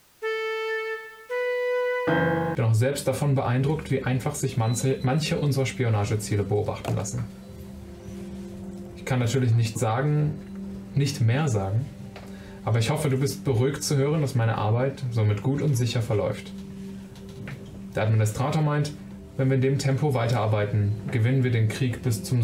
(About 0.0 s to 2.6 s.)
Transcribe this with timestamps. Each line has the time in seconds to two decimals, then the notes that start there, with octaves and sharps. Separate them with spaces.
0.22 A4
1.29 B4
2.07 F#1 E3 G6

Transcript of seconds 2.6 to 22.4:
bin auch selbst davon beeindruckt, wie einfach sich manche, manche unserer Spionageziele beobachten lassen. Ich kann natürlich nicht sagen, nicht mehr sagen, aber ich hoffe, du bist beruhigt zu hören, dass meine Arbeit somit gut und sicher verläuft. Der Administrator meint, wenn wir in dem Tempo weiterarbeiten, gewinnen wir den Krieg bis zum